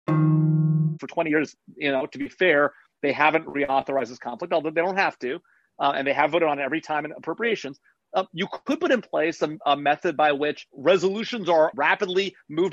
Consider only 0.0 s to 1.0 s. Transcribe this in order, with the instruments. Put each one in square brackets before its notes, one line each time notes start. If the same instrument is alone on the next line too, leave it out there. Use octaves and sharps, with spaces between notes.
[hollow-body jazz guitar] D#3 F3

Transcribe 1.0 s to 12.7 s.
for 20 years, you know, to be fair, they haven't reauthorized this conflict, although they don't have to, uh, and they have voted on it every time in appropriations. Uh, you could put in place a, a, method by which resolutions are rapidly moved